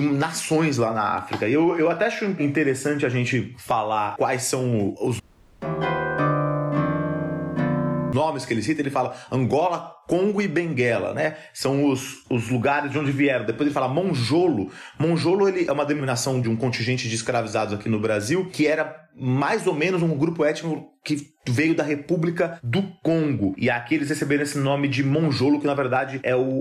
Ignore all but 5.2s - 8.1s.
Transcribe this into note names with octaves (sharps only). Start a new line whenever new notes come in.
D#2 E3
F4 B4 C5 F#5 G5
D3 D#5 D6
F2 D#3 D4
D3 F3 B3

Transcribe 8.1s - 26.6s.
nomes que ele cita. Ele fala Angola, Congo e Benguela, né? São os, os lugares de onde vieram. Depois ele fala Monjolo. Monjolo ele é uma denominação de um contingente de escravizados aqui no Brasil que era mais ou menos um grupo étnico que veio da República do Congo. E aqui eles receberam esse nome de monjolo, que na verdade é o,